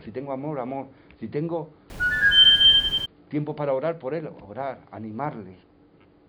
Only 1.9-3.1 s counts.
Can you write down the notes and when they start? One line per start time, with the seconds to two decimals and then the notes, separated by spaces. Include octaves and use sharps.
2.00 F#6
2.10 A6
2.21 G#6
2.31 G7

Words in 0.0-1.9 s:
Si tengo amor, amor. Si tengo